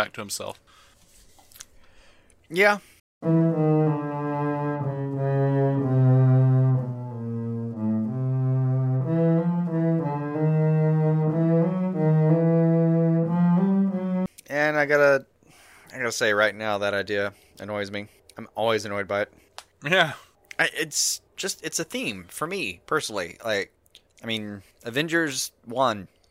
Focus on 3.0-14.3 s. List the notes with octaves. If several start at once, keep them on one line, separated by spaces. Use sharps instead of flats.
E3
D#3
D3
C#3
C#3
C3
B2
A#2
A2
C3
E3
F3
E3
D3
D#3
E3
F#3
D#3
E3
F3
G3
F#3